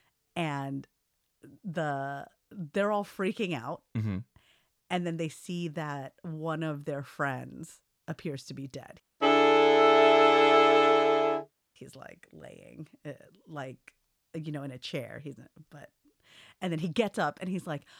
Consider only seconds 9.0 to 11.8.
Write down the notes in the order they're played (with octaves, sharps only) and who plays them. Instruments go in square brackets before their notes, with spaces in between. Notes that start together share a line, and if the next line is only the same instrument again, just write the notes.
[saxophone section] D3 D4 E4 G#4 A4 E5